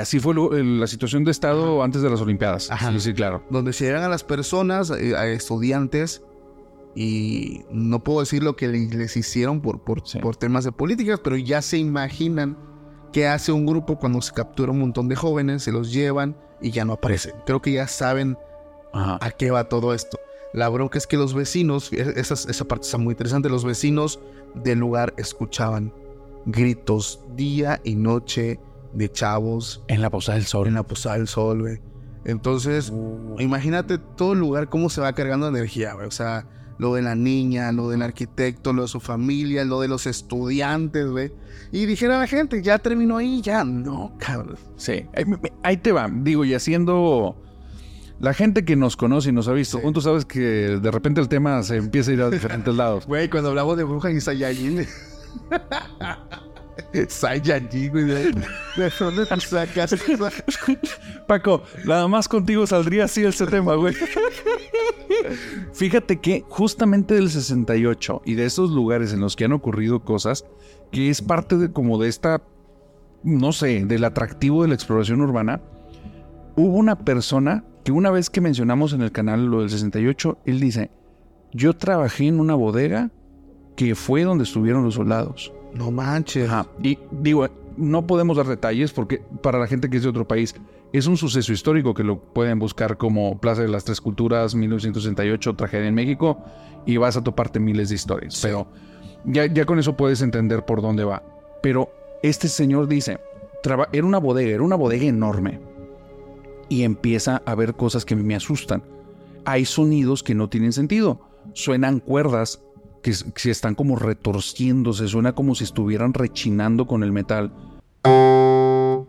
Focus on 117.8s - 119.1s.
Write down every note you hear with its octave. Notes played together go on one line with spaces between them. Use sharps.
C3